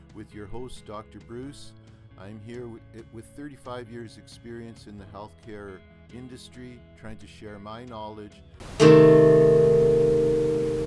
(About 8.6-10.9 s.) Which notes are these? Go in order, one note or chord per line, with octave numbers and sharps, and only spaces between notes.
C3 D#3 A3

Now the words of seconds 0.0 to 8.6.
with your host, Dr. Bruce. I'm here with 35 years' experience in the healthcare industry, trying to share my knowledge,